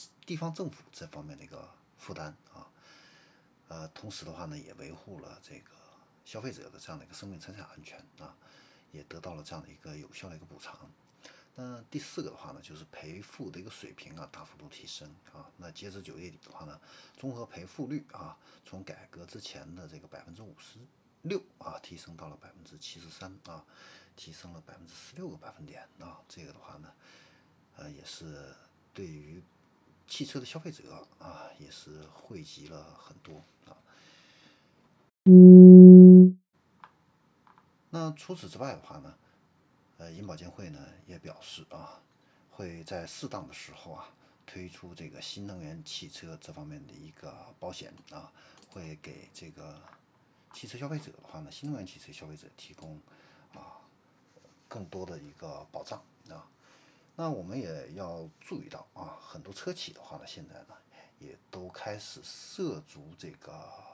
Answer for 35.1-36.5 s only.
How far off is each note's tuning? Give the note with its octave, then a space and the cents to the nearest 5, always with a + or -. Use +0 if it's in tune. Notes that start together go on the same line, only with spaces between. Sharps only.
F#3 -20